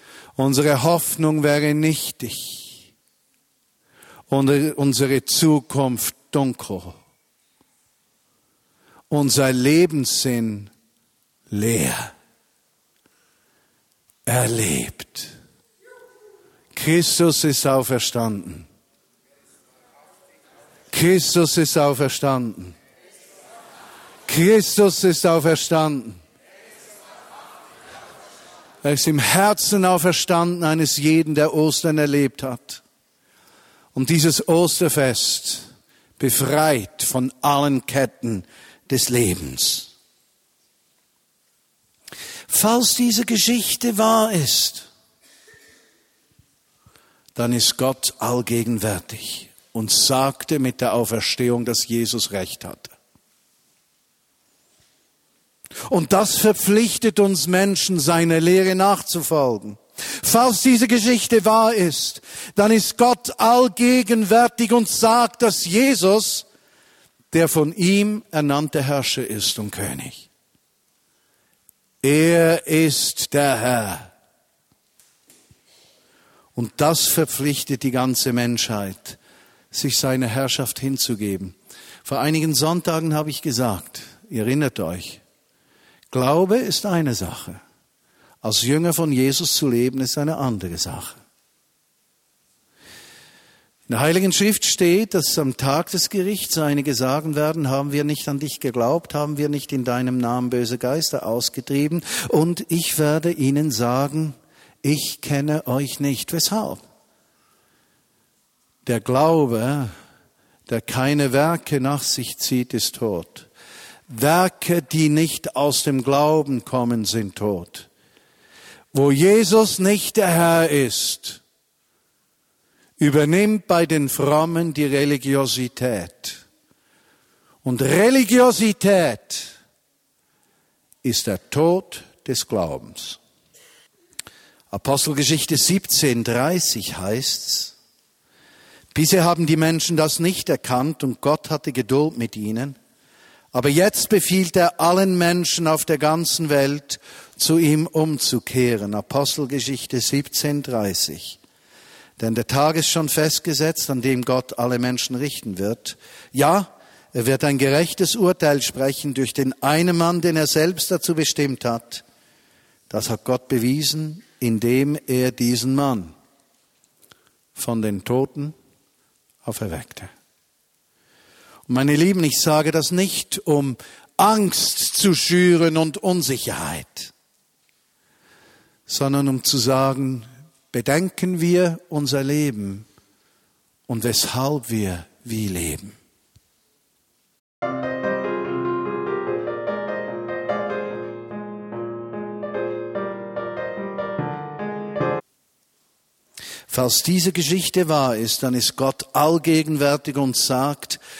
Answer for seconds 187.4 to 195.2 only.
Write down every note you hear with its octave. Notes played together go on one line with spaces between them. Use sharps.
C3 D5 F5
C5 D#5
G3 C5 D#5
F4 G#4
C3 F4
F4
G3 F4 G#4
G4 A#4
A#2 G#4 C5
A#4 D5
G#3 A#4 D5
C5 D#5
A#2
C5 D#5
G#3 D5 F5
G#4 C5
A#2
G#3
A#2
G#3
D5
A#2 G#4 C5
G3 A#4 D5
A#2 A#4 D5
C5 D#5
G3
A#4 D5
D3
G#3
D5
D3 G#4 C5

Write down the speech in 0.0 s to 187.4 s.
Unsere Hoffnung wäre nichtig. Unsere Zukunft dunkel. Unser Lebenssinn leer. Erlebt. Christus ist auferstanden. Christus ist auferstanden. Christus ist auferstanden. Er ist im Herzen auferstanden eines jeden, der Ostern erlebt hat. Und dieses Osterfest befreit von allen Ketten des Lebens. Falls diese Geschichte wahr ist, dann ist Gott allgegenwärtig und sagte mit der Auferstehung, dass Jesus recht hatte. Und das verpflichtet uns Menschen, seiner Lehre nachzufolgen. Falls diese Geschichte wahr ist, dann ist Gott allgegenwärtig und sagt, dass Jesus der von ihm ernannte Herrscher ist und König. Er ist der Herr. Und das verpflichtet die ganze Menschheit, sich seiner Herrschaft hinzugeben. Vor einigen Sonntagen habe ich gesagt, ihr erinnert euch, Glaube ist eine Sache. Als Jünger von Jesus zu leben ist eine andere Sache. In der Heiligen Schrift steht, dass am Tag des Gerichts einige sagen werden, haben wir nicht an dich geglaubt, haben wir nicht in deinem Namen böse Geister ausgetrieben, und ich werde ihnen sagen, ich kenne euch nicht. Weshalb? Der Glaube, der keine Werke nach sich zieht, ist tot. Werke, die nicht aus dem Glauben kommen, sind tot. Wo Jesus nicht der Herr ist, übernimmt bei den Frommen die Religiosität. Und Religiosität ist der Tod des Glaubens. Apostelgeschichte 17, 30 heißt's, bisher haben die Menschen das nicht erkannt und Gott hatte Geduld mit ihnen. Aber jetzt befiehlt er allen Menschen auf der ganzen Welt, zu ihm umzukehren. Apostelgeschichte 17, 30. Denn der Tag ist schon festgesetzt, an dem Gott alle Menschen richten wird. Ja, er wird ein gerechtes Urteil sprechen durch den einen Mann, den er selbst dazu bestimmt hat. Das hat Gott bewiesen indem er diesen Mann von den Toten auferweckte. Meine Lieben, ich sage das nicht, um Angst zu schüren und Unsicherheit, sondern um zu sagen, bedenken wir unser Leben und weshalb wir wie leben.